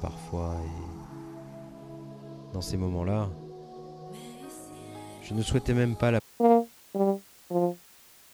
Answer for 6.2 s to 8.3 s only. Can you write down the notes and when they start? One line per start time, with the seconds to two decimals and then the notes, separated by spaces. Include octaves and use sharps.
6.40 A#3
6.95 G3
7.51 F3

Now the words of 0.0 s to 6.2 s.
parfois et dans ces moments-là, je ne souhaitais même pas la